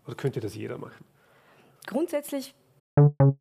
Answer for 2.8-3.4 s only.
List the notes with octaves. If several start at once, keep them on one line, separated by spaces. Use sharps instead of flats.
D3
C#3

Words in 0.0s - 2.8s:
Oder könnte das jeder machen? Grundsätzlich